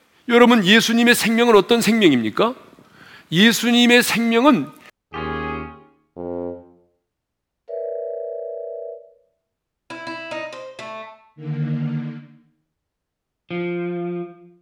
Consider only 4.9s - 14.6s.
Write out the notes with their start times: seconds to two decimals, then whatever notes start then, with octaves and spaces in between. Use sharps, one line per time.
5.14 D#2 C#4 F4 G4 G#4
6.16 F2
7.68 A#4 B4 C#5 D5 E5
9.90 E4
10.07 E4
10.31 D#4
10.53 C5
10.79 A3
11.36 D3 D#3 A#3
13.51 F3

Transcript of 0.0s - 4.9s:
여러분 예수님의 생명은 어떤 생명입니까? 예수님의 생명은